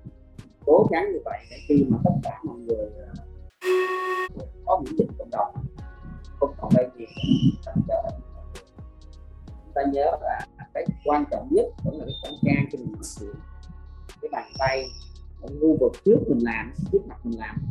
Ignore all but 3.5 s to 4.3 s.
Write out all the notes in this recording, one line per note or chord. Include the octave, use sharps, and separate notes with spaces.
F#4